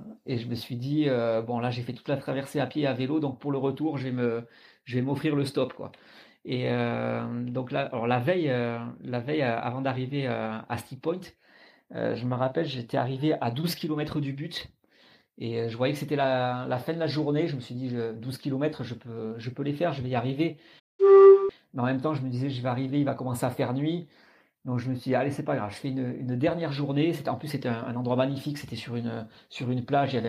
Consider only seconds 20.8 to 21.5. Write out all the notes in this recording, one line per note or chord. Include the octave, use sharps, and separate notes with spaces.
G4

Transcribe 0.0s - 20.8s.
et je me suis dit euh, bon là j'ai fait toute la traversée à pied et à vélo donc pour le retour je vais me je vais m'offrir le stop quoi. Et euh, donc là alors la veille euh, la veille euh, avant d'arriver à Steep Point, je me rappelle j'étais arrivé à 12 km du but et je voyais que c'était la, la fin de la journée, je me suis dit 12 km je peux je peux les faire, je vais y arriver.